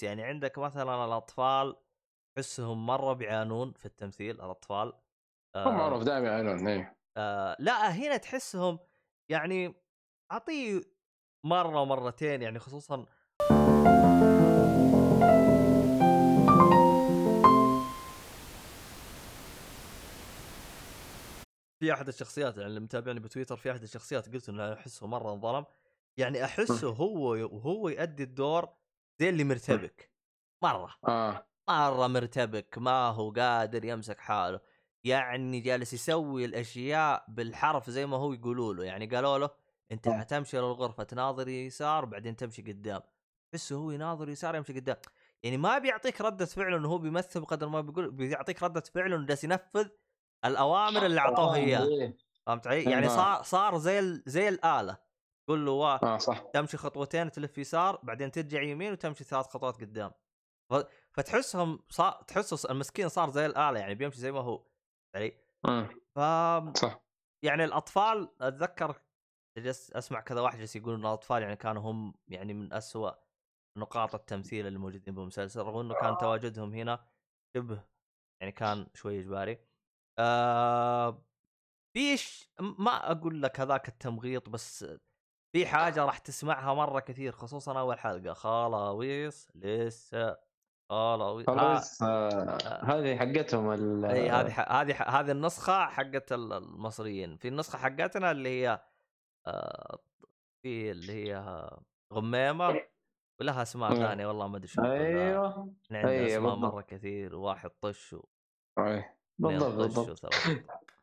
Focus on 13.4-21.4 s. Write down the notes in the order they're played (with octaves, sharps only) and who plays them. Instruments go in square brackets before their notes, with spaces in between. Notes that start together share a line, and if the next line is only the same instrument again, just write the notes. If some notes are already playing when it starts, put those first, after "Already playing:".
Already playing: [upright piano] D5
D2
D2
F2 F5
F2
A3
E3
F1
C3
F1
F1
F5
C3 E5
E1
C3
C3
F3 G5
C3
G1
D6
F3
C6
C4 A#5
C4
F3
A3
C3 C6